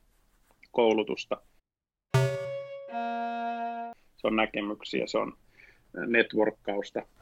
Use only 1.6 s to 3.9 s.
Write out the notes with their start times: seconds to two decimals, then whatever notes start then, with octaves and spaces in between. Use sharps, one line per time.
2.14 C3 C#5
2.90 A#3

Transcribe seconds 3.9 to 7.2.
se on näkemyksiä, se on networkkausta,